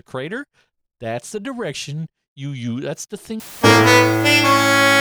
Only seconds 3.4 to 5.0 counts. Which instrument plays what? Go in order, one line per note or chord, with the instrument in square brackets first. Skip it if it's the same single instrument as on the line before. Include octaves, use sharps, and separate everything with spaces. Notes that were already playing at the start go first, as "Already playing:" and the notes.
[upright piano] A2 A3 [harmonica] A#3
[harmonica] B3
D4
C#4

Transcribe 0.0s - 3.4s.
crater. That's the direction you use. That's the thing